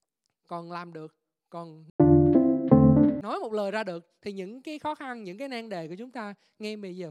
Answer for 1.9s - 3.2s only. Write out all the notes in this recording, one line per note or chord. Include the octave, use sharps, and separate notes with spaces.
E2 D3 D4 F4
C4 E4
E2 D3 A3 C4
D4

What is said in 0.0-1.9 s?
còn làm được, còn